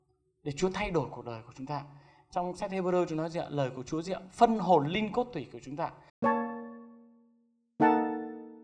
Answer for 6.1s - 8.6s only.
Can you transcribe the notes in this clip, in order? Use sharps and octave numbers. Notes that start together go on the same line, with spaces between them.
A#3 C#5 A5
A#3 D#4 A4 F#5 A5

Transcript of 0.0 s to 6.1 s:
để Chúa thay đổi cuộc đời của chúng ta. Trong sách Hebrew chúng nói gì ạ? Lời của Chúa gì ạ? Phân hồn linh cốt tủy của chúng ta.